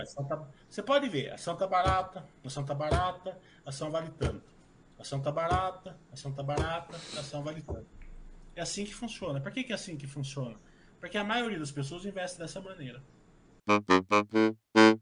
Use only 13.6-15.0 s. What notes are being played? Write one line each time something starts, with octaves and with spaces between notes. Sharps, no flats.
G#2
F#2
G#2
A2
A2